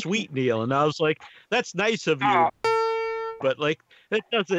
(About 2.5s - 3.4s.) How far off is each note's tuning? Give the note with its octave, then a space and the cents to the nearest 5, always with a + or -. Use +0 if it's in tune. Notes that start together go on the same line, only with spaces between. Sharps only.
A4 +35